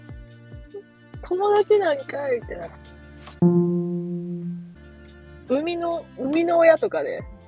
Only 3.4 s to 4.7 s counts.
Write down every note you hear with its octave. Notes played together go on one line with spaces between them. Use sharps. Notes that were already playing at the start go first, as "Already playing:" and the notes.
F3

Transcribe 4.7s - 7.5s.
海の、海の親とかで、